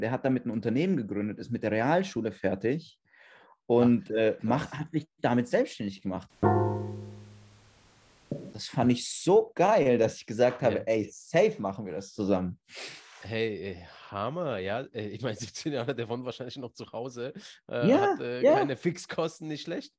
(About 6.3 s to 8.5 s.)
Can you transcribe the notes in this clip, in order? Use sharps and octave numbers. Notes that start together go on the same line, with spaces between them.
G#2 F4 F#4 A#4 A5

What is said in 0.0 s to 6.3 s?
Der hat damit ein Unternehmen gegründet, ist mit der Realschule fertig und äh, macht, hat sich damit selbstständig gemacht.